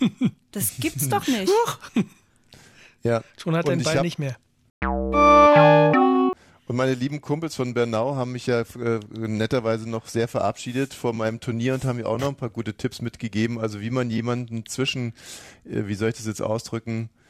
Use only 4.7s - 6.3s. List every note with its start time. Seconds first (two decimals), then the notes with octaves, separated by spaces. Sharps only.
4.82 C2
5.15 D4 D6
5.56 D#3 G#5
5.93 C4 F#4